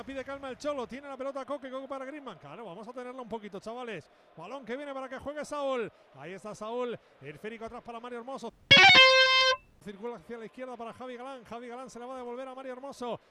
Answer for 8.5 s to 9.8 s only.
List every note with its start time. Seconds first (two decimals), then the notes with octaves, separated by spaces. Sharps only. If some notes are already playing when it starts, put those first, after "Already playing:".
8.71 C#5
8.77 F#4
8.83 G5
8.89 F#5
8.95 C5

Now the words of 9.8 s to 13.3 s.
Circula hacia la izquierda para Javi Galán. Javi Galán se la va a devolver a Mario Hermoso.